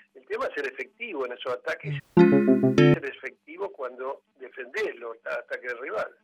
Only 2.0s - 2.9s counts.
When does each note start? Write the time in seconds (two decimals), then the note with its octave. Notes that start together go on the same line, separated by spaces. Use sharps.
2.17 F3 G#3 C#4 F4
2.32 C#3
2.47 C3
2.63 C3
2.78 D3 C4 F4 A4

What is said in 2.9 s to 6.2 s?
ser efectivo cuando defendés los ataques del rival.